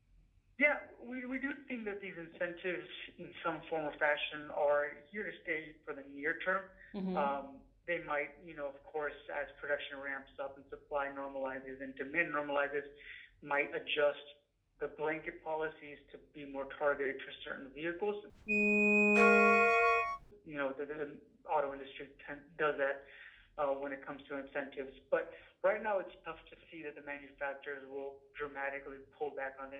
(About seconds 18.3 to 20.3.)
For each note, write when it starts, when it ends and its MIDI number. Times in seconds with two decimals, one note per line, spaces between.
18.49 19.67 56
18.49 20.02 99
19.16 19.98 70
19.16 20.13 75
19.16 20.13 77
19.16 20.13 85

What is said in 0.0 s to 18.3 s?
Yeah we, we do think that these incentives in some form or fashion are here to stay for the near term. Mm-hmm. um, they might you know of course as production ramps up and supply normalizes and demand normalizes might adjust the blanket policies to be more targeted to certain vehicles.